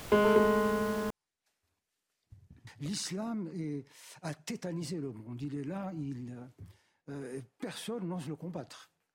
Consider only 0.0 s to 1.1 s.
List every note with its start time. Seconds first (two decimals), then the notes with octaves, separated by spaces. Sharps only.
0.12 G#3
0.24 A3
0.36 G#3